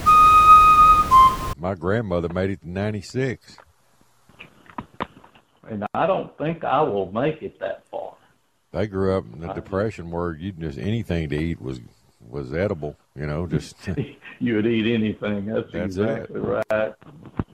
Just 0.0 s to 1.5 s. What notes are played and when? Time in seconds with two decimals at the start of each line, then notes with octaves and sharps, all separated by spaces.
0.06 D#6
1.11 C6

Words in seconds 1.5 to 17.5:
My grandmother made it to ninety six. And I don't think I will make it that far. They grew up in the depression where you just anything to eat was was edible. You know, just you would eat anything. That's, That's exactly right.